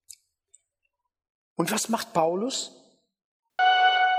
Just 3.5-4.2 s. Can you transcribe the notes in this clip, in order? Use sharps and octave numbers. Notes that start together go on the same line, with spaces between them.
F#5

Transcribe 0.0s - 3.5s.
Und was macht Paulus?